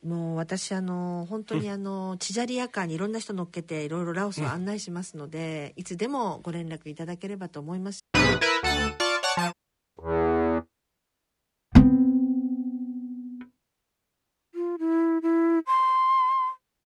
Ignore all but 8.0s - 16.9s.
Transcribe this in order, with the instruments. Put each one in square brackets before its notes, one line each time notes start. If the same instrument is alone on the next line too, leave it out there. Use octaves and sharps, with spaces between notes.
[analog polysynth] B1 G#2 C3 B4 D#6
E4 A#4 B4
D2 A4 F#5 A5 D#7
F4 D5 A5 C#6
C#5 D5 F#5 A5 C#6
F3 A5 D#7
[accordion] E2
[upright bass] B3 C4
[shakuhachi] F4
E4
E4
C6